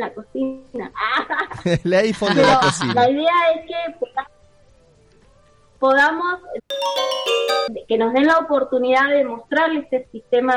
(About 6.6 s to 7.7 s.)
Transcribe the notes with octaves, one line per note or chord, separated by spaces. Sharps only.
C#5
A#5 C#6
C5 D#5 F#5 C6
B5 G7
G4 A#4 C#5 D6 D#7 F7
C#5 D5 G5 D#6 G6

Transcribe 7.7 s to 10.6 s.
que nos den la oportunidad de mostrarles este sistema